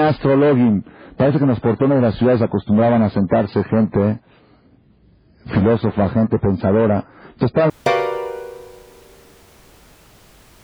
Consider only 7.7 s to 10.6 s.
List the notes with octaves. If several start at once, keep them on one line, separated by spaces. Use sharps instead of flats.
F#4 G4 A#4 B4 D5 F5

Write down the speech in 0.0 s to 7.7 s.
Astrologim. Parece que en los portones de las ciudades acostumbraban a sentarse gente filósofa, gente pensadora. Entonces estaban